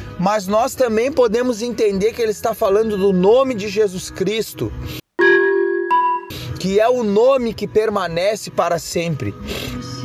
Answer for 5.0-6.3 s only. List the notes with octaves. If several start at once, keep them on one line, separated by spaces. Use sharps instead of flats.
F4 G4 G#6
B5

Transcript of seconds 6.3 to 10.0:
que é o nome que permanece para sempre,